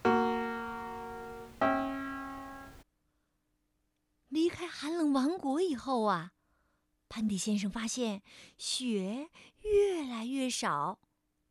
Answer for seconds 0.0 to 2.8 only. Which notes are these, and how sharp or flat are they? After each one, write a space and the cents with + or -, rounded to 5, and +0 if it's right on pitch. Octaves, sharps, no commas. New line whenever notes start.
A#3 -15 F#4 +0
C#4 -30 E5 -30 G5 -15